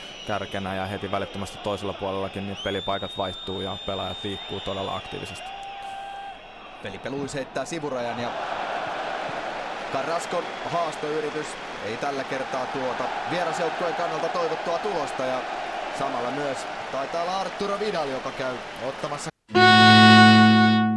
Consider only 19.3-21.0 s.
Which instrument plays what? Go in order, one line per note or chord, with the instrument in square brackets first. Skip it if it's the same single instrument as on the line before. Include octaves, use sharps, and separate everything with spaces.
[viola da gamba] A2 F#4